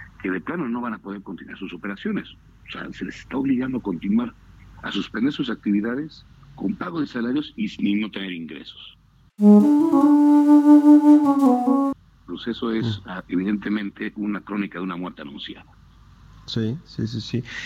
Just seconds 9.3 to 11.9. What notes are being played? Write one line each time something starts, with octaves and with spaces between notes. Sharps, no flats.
G#3
D4
E4
C#4
D4
C#4
C#4
B3
C#4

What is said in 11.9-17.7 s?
Pues eso es ah, evidentemente una crónica de una muerte anunciada. Sí, sí, sí, sí.